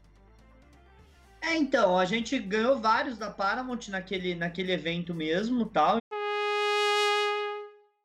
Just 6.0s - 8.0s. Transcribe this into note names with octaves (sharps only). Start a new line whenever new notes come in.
G#4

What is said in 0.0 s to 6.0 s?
É, então, a gente ganhou vários da Paramount naquele, naquele evento mesmo, tal.